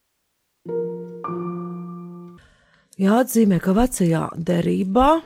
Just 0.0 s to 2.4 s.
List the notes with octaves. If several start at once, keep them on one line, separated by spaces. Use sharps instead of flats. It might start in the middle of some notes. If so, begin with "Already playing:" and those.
F3 A#4
F3 D6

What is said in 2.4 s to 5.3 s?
Jāatzīmē, ka vecajā derībā